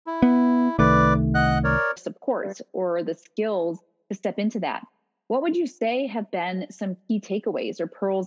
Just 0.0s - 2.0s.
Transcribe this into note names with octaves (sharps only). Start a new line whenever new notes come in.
E4
B3
C2 D#3 A3 B4 D5 D6
D#5 F#5 F#6
A#4 C#5 D5